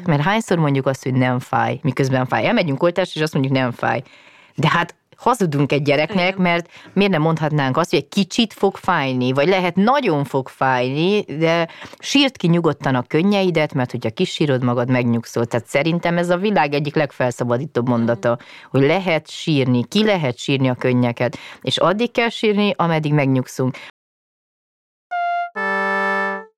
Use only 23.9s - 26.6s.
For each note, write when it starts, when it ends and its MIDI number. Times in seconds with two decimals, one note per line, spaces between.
25.11 25.45 77
25.57 26.39 55
25.57 26.44 69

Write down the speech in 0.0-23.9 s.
Mert hányszor mondjuk azt, hogy nem fáj, miközben fáj. Elmegyünk oltásra, és azt mondjuk nem fáj. De hát hazudunk egy gyereknek, mert miért nem mondhatnánk azt, hogy egy kicsit fog fájni, vagy lehet nagyon fog fájni, de sírt ki nyugodtan a könnyeidet, mert hogyha kisírod magad, megnyugszol. Tehát szerintem ez a világ egyik legfelszabadítóbb mondata, hogy lehet sírni, ki lehet sírni a könnyeket, és addig kell sírni, ameddig megnyugszunk.